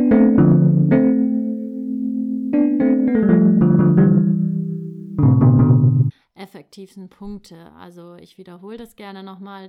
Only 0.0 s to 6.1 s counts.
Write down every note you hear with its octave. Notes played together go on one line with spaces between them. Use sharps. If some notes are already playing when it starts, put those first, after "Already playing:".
Already playing: B3 D4
A3 C4
D3 F3
A3 C4
B3 D4
A3 C4
B3
A3
G3
F3 A3
D3 F3
D3 F3
E3 G3
D3
A2 C3
B2 D3
B2 D3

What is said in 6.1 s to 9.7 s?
effektivsten Punkte. Also ich wiederhole das gerne nochmal.